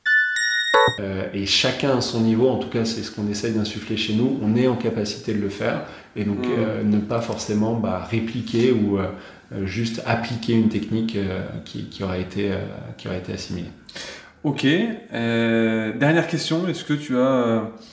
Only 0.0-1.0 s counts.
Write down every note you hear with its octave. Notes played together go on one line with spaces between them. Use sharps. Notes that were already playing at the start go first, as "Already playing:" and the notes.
F#6 A6
A#6
A4 B4 C#5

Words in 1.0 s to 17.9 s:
Et chacun à son niveau, en tout cas c'est ce qu'on essaye d'insuffler chez nous, on est en capacité de le faire et donc mm. euh, ne pas forcément bah, répliquer ou euh, euh, juste appliquer une technique qui, qui, aurait été, qui aurait été assimilée. Ok. dernière question, est-ce que tu as,